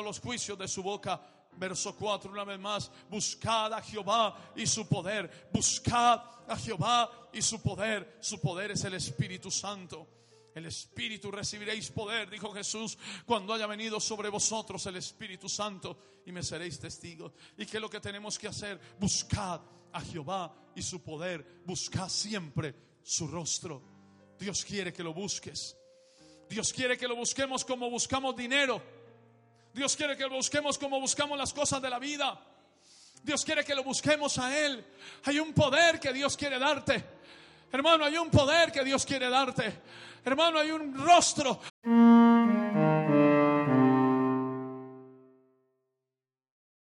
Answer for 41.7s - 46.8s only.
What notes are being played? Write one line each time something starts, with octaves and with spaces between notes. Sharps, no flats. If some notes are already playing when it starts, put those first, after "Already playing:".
A#3
G#3
D#3
D3
C3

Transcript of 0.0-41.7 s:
los juicios de su boca. Verso 4, una vez más, buscad a Jehová y su poder. Buscad a Jehová y su poder. Su poder es el Espíritu Santo. El Espíritu recibiréis poder, dijo Jesús, cuando haya venido sobre vosotros el Espíritu Santo y me seréis testigos. ¿Y qué lo que tenemos que hacer? Buscad a Jehová y su poder. Buscad siempre su rostro. Dios quiere que lo busques. Dios quiere que lo busquemos como buscamos dinero. Dios quiere que lo busquemos como buscamos las cosas de la vida. Dios quiere que lo busquemos a Él. Hay un poder que Dios quiere darte. Hermano, hay un poder que Dios quiere darte. Hermano, hay un rostro,